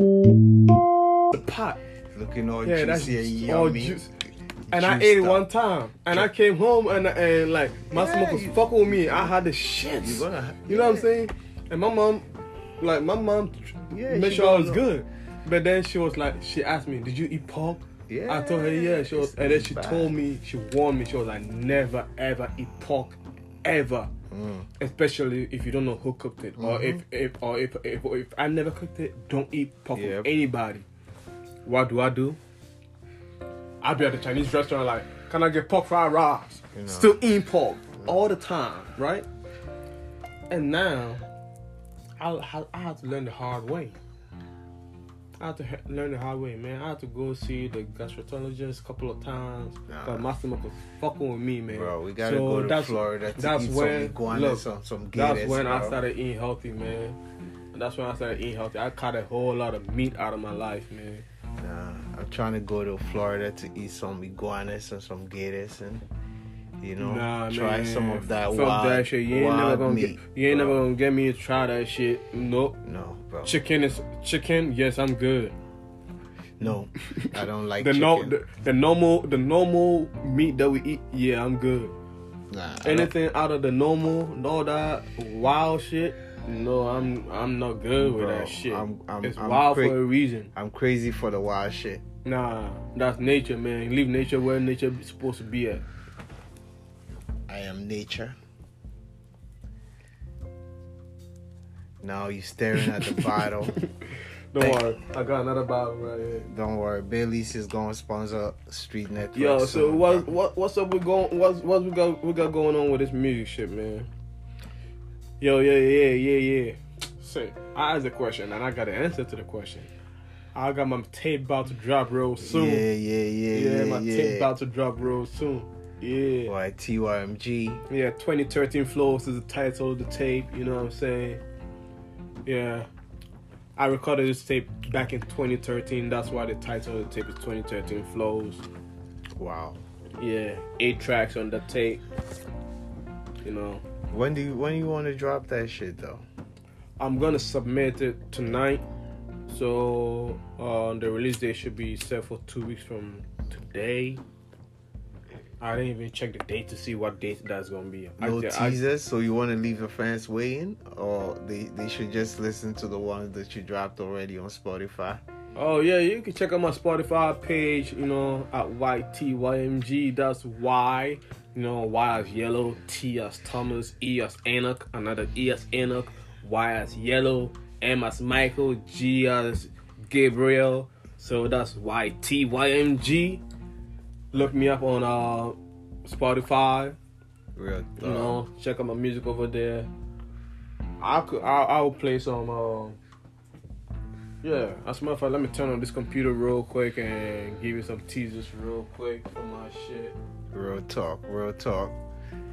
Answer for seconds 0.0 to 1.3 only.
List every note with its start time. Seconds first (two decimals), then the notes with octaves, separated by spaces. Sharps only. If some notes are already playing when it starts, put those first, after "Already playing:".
Already playing: G3
0.24 A2
0.69 F4